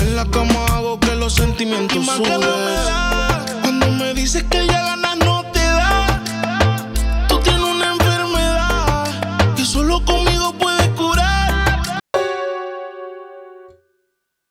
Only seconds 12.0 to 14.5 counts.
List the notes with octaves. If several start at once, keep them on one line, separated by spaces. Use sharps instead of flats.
F#4 G4 C#5